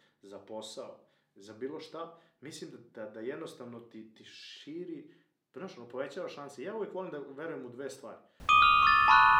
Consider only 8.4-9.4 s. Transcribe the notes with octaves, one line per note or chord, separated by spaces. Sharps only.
D6 D#6 D#7 G7
D#6 F6 F7
C#6 E6 F6 A6
A5 B5 C#6 F6 F#6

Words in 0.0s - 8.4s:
za posao, za bilo šta, mislim da, da, da jednostavno ti, ti širi, znaš, ono, povećava šanse. Ja uvijek volim da verujem u dve stvari.